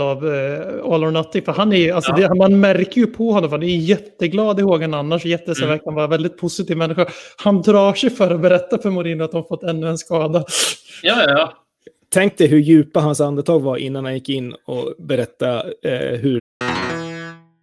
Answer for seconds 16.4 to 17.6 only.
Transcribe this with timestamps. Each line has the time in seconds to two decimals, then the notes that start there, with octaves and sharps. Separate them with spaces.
16.61 B2
16.68 E2
16.75 F#2
16.82 B2
16.89 E3